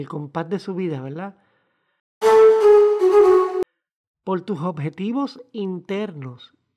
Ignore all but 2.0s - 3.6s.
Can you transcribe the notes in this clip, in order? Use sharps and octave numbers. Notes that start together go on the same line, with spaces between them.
A4
G#4
F#4
G#4
F#4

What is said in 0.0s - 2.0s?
el compás de su vida, ¿verdad?